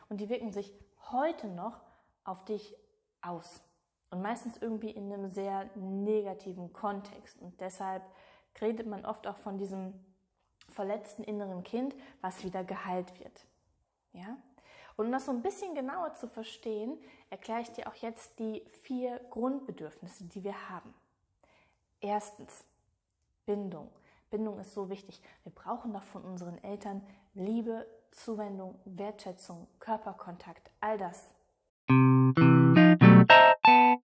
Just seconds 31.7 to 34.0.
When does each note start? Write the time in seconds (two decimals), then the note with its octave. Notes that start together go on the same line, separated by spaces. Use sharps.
31.90 C3
32.37 C3 E3
32.76 F3 D#4 F4
33.01 B2 D3 F#3 G3 A3
33.30 C5 D#5 E5 A5 A#5
33.65 B3 A5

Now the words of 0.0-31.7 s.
Und die wirken sich heute noch auf dich aus. Und meistens irgendwie in einem sehr negativen Kontext. Und deshalb redet man oft auch von diesem verletzten inneren Kind, was wieder geheilt wird. Ja? Und um das so ein bisschen genauer zu verstehen, erkläre ich dir auch jetzt die vier Grundbedürfnisse, die wir haben. Erstens, Bindung. Bindung ist so wichtig. Wir brauchen doch von unseren Eltern Liebe, Zuwendung, Wertschätzung, Körperkontakt, all das.